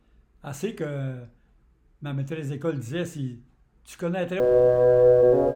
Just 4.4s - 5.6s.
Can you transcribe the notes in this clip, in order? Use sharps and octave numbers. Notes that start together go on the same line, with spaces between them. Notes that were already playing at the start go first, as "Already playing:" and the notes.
Already playing: B2
B2
C#3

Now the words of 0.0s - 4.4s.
Assez que ma maîtresse d'école disait si tu connaîtrais